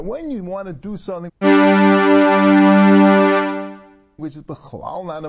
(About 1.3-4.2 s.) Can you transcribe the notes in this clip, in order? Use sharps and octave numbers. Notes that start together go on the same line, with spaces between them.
G3 D4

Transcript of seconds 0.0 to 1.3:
when you want to do something